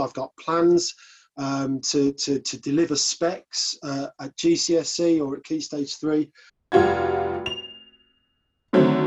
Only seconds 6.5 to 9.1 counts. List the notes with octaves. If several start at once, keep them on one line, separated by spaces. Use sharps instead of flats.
F1 G3 F4 F#4 G#6
F7
D3 D#3 F#3 A3 C4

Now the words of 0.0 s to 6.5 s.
I've got plans um, to, to, to deliver specs uh, at GCSE or at Key Stage Three,